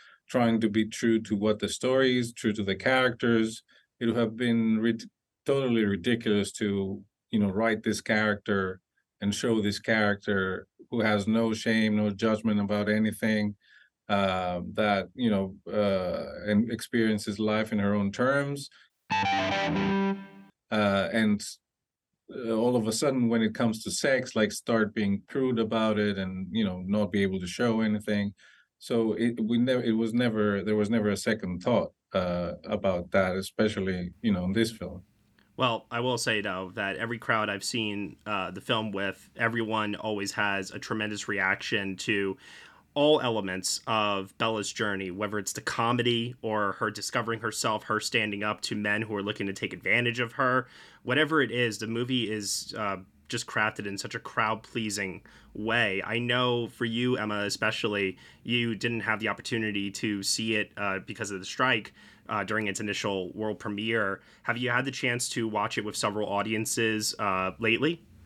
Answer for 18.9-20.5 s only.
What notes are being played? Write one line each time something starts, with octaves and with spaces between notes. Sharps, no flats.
G2 A5
G5
D4
E5
E2 D5 G5
G3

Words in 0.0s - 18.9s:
trying to be true to what the story is, true to the characters. It would have been rid- totally ridiculous to you know write this character and show this character who has no shame, no judgment about anything. Uh, that you know, uh, and experiences life in her own terms,